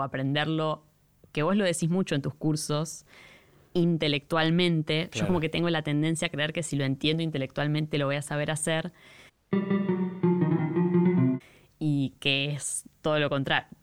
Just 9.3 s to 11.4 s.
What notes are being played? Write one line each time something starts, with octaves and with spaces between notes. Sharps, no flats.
G3
G3
F#3
F3
D#3
E3
D#3
F3
F3
F#3
C3